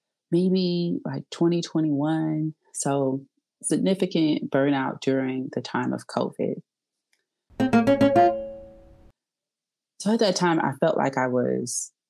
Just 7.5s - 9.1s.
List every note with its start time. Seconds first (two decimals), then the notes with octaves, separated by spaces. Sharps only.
7.60 C4
7.73 A#3
7.87 C#4
8.01 C#4
8.16 F4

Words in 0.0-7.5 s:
maybe like 2021. So significant burnout during the time of COVID.